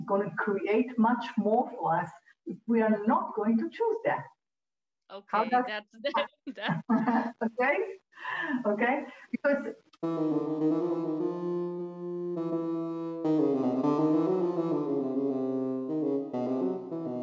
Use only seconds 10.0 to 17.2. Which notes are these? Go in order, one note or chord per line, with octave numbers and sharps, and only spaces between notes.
E3
D#3
D3
D#3
D#3
E3
F3
E3
D#3
F3
F3
E3
E3
D#3
C#3
C3
B2
C3
D3
D#3
E3
F#3
F3
E3
D3
C#3
C3
C#3
C3
D#3
C#3
B2
C3
F#3
E3
B2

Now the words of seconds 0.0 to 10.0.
it's going to create much more for us if we are not going to choose that. Okay, that's that. okay, okay. Because